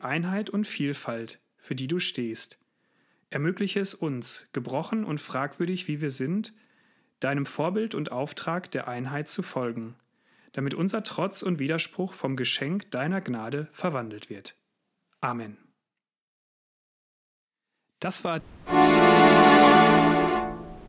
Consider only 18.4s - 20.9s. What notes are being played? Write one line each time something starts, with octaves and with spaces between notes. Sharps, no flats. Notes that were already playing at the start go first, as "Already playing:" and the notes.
E3 G#3 A3 D4 F4 F#4